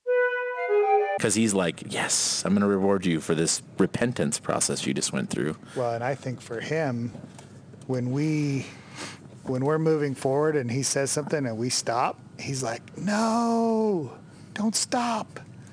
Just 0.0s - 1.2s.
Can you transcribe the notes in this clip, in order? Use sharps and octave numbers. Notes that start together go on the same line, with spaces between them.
B4
F5
G#4
G5
D5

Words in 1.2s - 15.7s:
Cuz he's like, "Yes, I'm going to reward you for this repentance process you just went through." Well, and I think for him, when we when we're moving forward and he says something and we stop, he's like, "No, don't stop.